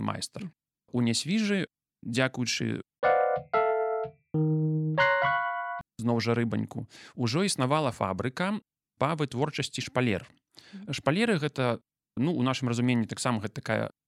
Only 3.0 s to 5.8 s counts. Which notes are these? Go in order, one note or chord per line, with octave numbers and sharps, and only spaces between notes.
B4 C5 D5 D#5 F5 F#5
A4 E5 F5
D#3
C#5 A#5 C6 F#6 A#6 C7
F5 B5 C#6 F#6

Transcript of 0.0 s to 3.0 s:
майстар. У нясвіжы дзякуючы